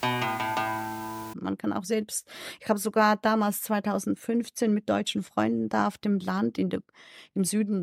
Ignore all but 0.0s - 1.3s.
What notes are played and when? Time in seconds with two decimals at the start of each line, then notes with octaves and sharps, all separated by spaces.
0.03 B2
0.21 A2
0.40 A2
0.57 A2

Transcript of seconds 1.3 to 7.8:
Man kann auch selbst, ich habe sogar damals 2015 mit deutschen Freunden da auf dem Land in der, im Süden